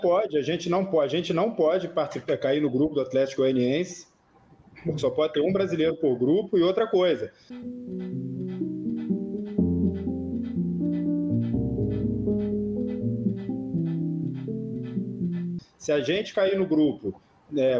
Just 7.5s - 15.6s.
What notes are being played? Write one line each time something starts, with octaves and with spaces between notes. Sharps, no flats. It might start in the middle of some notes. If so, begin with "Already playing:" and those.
Already playing: B3
B3
F#3
C3
F#3
D#4
A#3
G3
G#3
F2
G3
C4
A#3
F3
D4
D4
A#2
C2
G#2
A#3
G#3
G#3
B3
A#2
G3
C4
E3
D4
C3
A3
B2
G3
F3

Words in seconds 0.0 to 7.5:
pode, a gente não pode, a gente não pode participar, cair no grupo do Atlético Goianiense só pode ter um brasileiro por grupo e outra coisa.